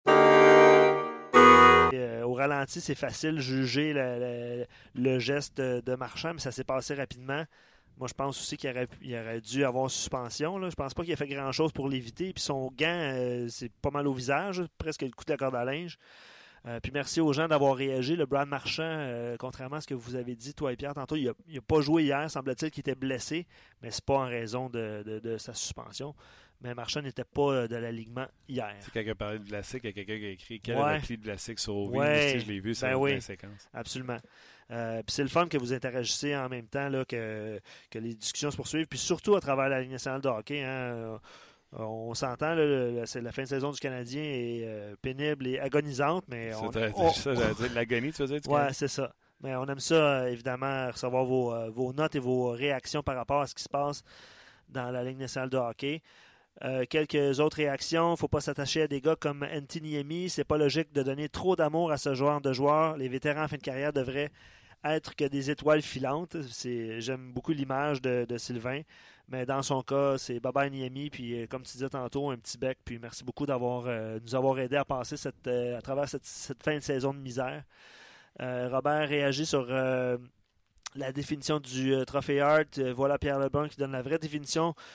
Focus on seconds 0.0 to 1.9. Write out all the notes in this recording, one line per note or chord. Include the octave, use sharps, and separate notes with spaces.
D3 A#3 D#4 F#4 G4 A#4
E2 B3 F#4 G#4 A#4 B4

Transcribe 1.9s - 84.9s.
au ralenti, c'est facile de juger le, geste de, Marchand, mais ça s'est passé rapidement. Moi, je pense aussi qu'il aurait, aurait dû avoir suspension. Là. Je pense pas qu'il a fait grand-chose pour l'éviter. Puis son gant, c'est pas mal au visage, presque le coup de la corde à linge. Euh, puis merci aux gens d'avoir réagi. Le Brad Marchand, euh, contrairement à ce que vous avez dit, toi et Pierre, tantôt, il n'a pas joué hier, semble-t-il qu'il était blessé, mais c'est pas en raison de, sa suspension. Mais Marchand n'était pas euh, de l'alignement hier. C'est quelqu'un qui a parlé de Vlasic, il y a quelqu'un qui a écrit quel ouais. est le de Vlasic sauvé. Ouais. je l'ai vu, c'est ben la séquence? Absolument. puis c'est le fun que vous interagissez en même temps, là, que, que les discussions se poursuivent, puis surtout à travers la Ligue nationale de hockey. Hein, on s'entend, c'est la fin de saison du Canadien est euh, pénible et agonisante, mais on, on... ça, dire l'agonie, tu veux dire? Ouais, c'est ça. Mais on aime ça, euh, évidemment, recevoir vos, notes et vos réactions par rapport à ce qui se passe dans la Ligue nationale de hockey. quelques autres réactions. Il ne faut pas s'attacher à des gars comme Antiniemi. C'est pas logique de donner trop d'amour à ce joueur de joueur. Les vétérans en fin de carrière devraient être que des étoiles filantes. J'aime beaucoup l'image de, Sylvain, mais dans son cas, c'est Baba Niemi, puis euh, comme tu disais tantôt, un petit bec, puis merci beaucoup d'avoir euh, nous avoir aidé à passer cette, euh, à travers cette, fin de saison de misère. Robert réagit sur la définition du trophée Hart. voilà Pierre Lebrun qui donne la vraie définition